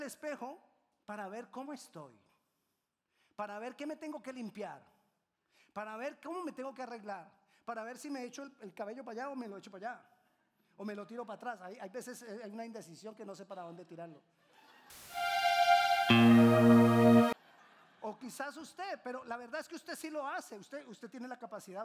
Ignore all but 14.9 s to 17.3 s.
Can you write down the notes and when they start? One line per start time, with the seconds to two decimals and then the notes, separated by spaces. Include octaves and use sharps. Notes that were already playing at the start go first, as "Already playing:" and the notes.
15.08 F5 G5
16.10 A#2 A#3 D#5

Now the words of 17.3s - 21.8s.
O quizás usted, pero la verdad es que usted sí lo hace, usted, usted tiene la capacidad,